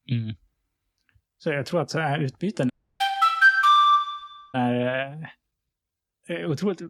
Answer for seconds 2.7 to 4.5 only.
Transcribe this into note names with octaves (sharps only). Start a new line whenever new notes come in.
G5
E6
G6
D6